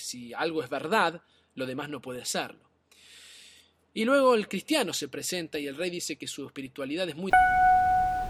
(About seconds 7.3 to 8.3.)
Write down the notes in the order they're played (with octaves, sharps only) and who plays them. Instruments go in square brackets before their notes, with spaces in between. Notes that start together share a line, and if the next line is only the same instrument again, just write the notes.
[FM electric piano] F#5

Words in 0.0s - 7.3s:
si algo es verdad, lo demás no puede serlo. Y luego el cristiano se presenta y el rey dice que su espiritualidad es muy